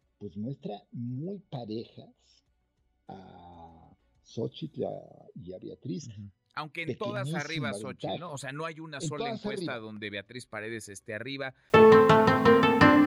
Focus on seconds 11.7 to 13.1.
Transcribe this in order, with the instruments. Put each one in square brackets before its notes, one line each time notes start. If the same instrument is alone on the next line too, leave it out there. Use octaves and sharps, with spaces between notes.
[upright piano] A3 [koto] A4
[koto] C4
A3
C4
[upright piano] A#3 [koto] C4
[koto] A4
[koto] C4 [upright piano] D4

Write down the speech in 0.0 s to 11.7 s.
pues muestra muy parejas a Xochitl y a Beatriz. Aunque en todas arriba Xochitl, ¿no? O sea, no hay una sola encuesta donde Beatriz Paredes esté arriba.